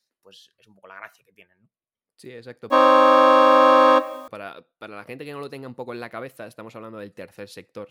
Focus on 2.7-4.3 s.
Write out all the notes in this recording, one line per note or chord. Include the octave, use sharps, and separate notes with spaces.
C4 D#4 C#5